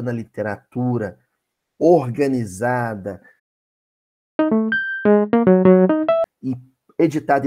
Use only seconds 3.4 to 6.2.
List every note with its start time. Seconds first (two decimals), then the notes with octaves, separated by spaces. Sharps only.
4.39 D#4
4.51 A3
4.72 G6
5.05 G#3
5.33 A#3
5.47 F#3
5.65 F#3
5.89 D#4
6.09 E5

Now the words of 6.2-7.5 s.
e editada